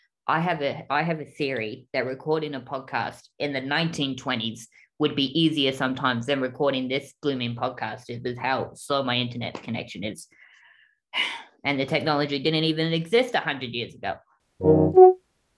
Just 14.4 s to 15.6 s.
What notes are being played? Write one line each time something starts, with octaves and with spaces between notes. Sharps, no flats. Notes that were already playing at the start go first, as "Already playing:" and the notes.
F#2 D#3 A#4
F#4